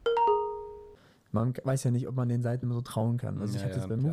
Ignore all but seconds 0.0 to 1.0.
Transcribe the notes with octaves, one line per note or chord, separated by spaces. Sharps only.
A#4
A#5
G#4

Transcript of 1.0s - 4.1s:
man weiß ja nicht, ob man den Seiten immer so trauen kann. Also ich Ja, habe das ja, bei klar.